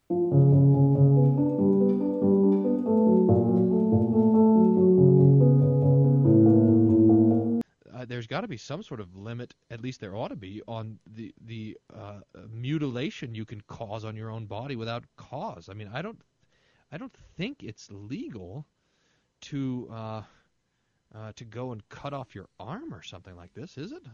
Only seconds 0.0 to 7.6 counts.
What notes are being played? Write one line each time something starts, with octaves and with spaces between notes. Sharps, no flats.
F3
C#3
C#3
C#3
C#3
B3
D4
G3
B3
D4
G3
D4
B3
A3
F#3
A#2
F#3
A3
A#2
A3
A3
F#3
F#3
C#3
C#3
B3
C#3
C#3
B3
A2
A#3
A2
A2
A#3
A#3